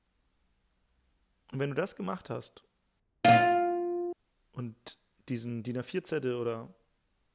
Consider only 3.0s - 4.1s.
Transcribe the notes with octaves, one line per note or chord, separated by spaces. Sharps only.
F4